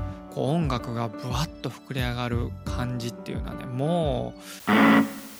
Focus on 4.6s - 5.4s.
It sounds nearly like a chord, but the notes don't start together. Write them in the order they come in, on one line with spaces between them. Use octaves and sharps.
G#2 A3 C#4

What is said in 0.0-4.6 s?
こう音楽がぶわっと膨れ上がる感じっていうのはねも